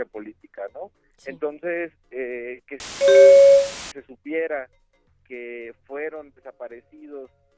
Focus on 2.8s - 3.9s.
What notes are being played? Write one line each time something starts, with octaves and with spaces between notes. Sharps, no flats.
C#5
G4
C#5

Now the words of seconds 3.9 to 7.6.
se supiera que fueron desaparecidos